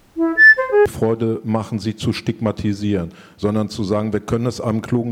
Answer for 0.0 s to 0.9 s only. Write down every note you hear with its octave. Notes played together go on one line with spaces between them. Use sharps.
E4
A6
C5
G#4